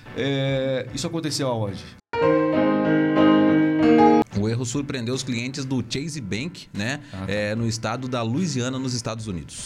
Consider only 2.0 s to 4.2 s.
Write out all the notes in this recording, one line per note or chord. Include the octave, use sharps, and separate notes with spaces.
A#4
D#3 C5
G#3 C4 D#4
D#3
G#3 C4 D#4
D#3
A#3 D#4
G#4